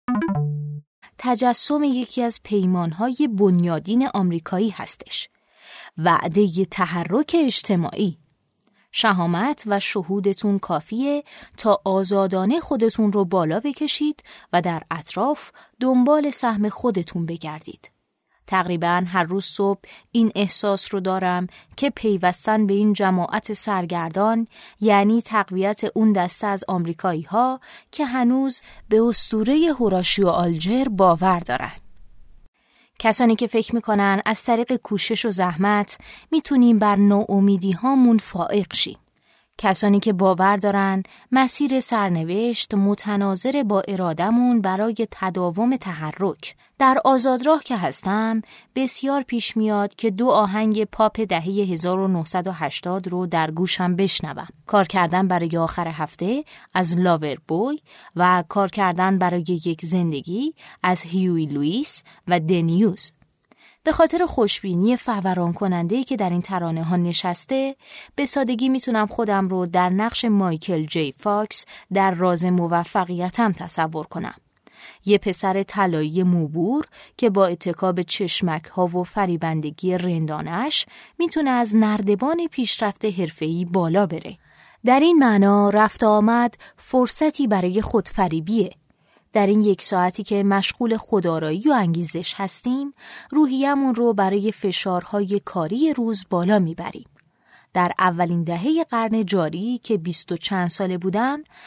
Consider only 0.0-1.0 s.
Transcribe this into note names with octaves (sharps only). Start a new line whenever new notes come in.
B3
G#3
E4
G3
D3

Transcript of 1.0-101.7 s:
تجسم یکی از پیمانهای بنیادین آمریکایی هستش. وعده تحرک اجتماعی شهامت و شهودتون کافیه تا آزادانه خودتون رو بالا بکشید و در اطراف دنبال سهم خودتون بگردید. تقریبا هر روز صبح این احساس رو دارم که پیوستن به این جماعت سرگردان یعنی تقویت اون دسته از آمریکایی ها که هنوز به استوره هوراشیو آلجر باور دارن. کسانی که فکر می‌کنن از طریق کوشش و زحمت می‌تونیم بر ناامیدی هامون فائق شیم. کسانی که باور دارن مسیر سرنوشت متناظر با ارادمون برای تداوم تحرک در آزادراه که هستم بسیار پیش میاد که دو آهنگ پاپ دهه 1980 رو در گوشم بشنوم. کار کردن برای آخر هفته از لاور بوی و کار کردن برای یک زندگی از هیوی لوئیس و دنیوز به خاطر خوشبینی فوران کننده که در این ترانه ها نشسته به سادگی می‌تونم خودم رو در نقش مایکل جی فاکس در راز موفقیتم تصور کنم. یه پسر طلایی موبور که با اتکاب چشمک ها و فریبندگی رندانش می‌تونه از نردبان پیشرفت حرفه‌ای بالا بره. در این معنا رفت آمد فرصتی برای خودفریبیه در این یک ساعتی که مشغول خدارایی و انگیزش هستیم روحیمون رو برای فشارهای کاری روز بالا می‌بریم. در اولین دهه قرن جاری که بیست و چند ساله بودم